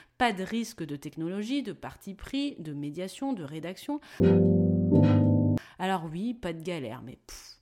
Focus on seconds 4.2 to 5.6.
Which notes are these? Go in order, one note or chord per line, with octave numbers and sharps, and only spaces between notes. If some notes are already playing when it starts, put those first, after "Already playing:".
Already playing: G2 F3 B3
G#2 D#3 B3 D4